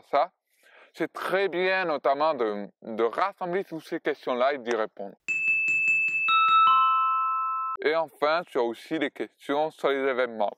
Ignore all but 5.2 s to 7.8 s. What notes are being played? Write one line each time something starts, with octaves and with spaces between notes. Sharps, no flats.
E7
E7
E7
E7
E7
E6
E6
C6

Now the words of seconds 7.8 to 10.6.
Et enfin, tu as aussi des questions sur les événements.